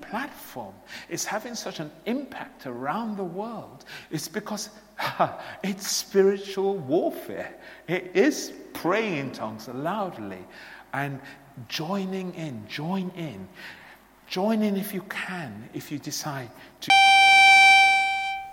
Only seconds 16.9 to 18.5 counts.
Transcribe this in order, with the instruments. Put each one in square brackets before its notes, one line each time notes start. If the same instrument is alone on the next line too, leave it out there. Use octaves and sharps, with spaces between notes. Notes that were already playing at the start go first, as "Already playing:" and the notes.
Already playing: [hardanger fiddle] G5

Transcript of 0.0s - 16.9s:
platform is having such an impact around the world is because it's spiritual warfare. It is praying in tongues loudly and joining in, join in. Join in if you can, if you decide to